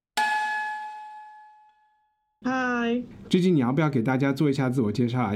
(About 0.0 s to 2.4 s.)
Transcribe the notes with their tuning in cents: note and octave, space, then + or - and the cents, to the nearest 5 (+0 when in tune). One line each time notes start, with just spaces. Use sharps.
G#5 +45